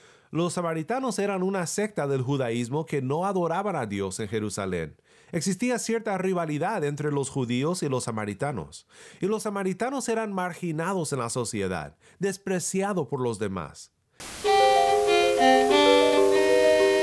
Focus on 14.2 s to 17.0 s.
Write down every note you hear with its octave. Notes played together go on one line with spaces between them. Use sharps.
G4 G#4
C5
F5
G#4
F4 G#4
C5
C4 F5
G#4
D4 G4
B4
D#5
G4
D#4 G4
B4
D#5
G4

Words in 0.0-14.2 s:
Los samaritanos eran una secta del judaísmo que no adoraban a Dios en Jerusalén. Existía cierta rivalidad entre los judíos y los samaritanos, y los samaritanos eran marginados en la sociedad, despreciados por los demás.